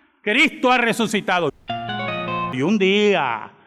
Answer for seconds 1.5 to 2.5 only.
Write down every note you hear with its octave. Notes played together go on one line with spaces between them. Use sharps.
A#2 F5
G#3 F#5
C#5
F3 D#5
A#2 C5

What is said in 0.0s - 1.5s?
Cristo ha resucitado.